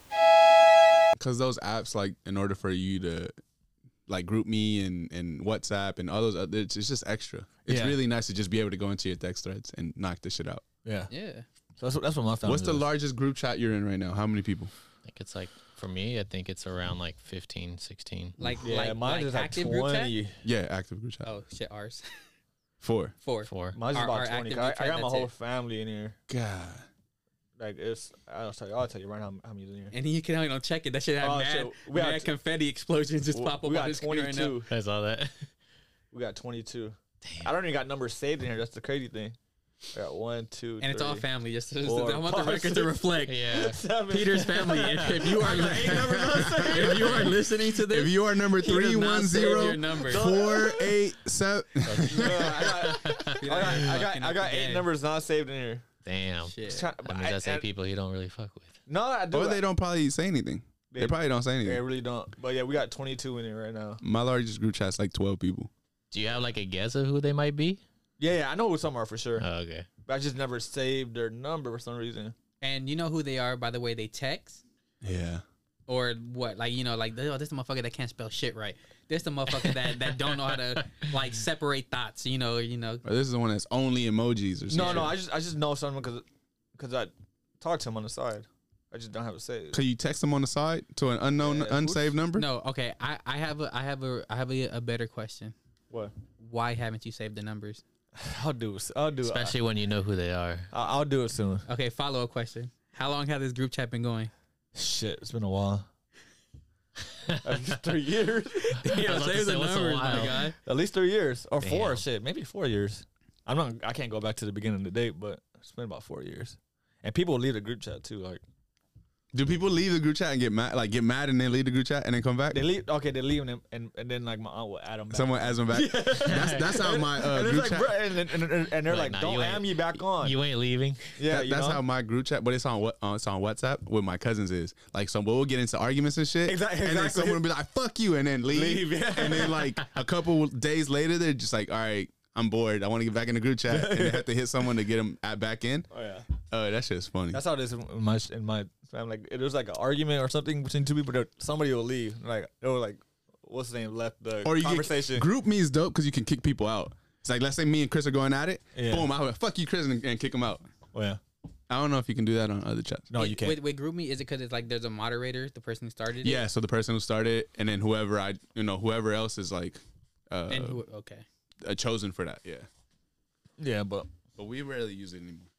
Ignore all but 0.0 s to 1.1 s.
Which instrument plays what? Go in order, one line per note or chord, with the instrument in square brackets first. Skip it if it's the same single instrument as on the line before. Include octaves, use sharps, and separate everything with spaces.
[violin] E5 G#5